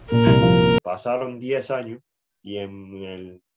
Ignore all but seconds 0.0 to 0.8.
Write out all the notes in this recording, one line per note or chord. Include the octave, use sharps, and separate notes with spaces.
A#2 A#4
C2
F3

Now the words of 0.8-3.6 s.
pasaron 10 años y en el,